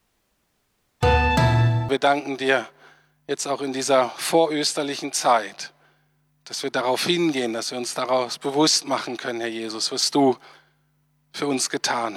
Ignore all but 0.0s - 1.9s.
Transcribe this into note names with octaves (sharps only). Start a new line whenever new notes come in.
D2 B3 A5
A#2 E4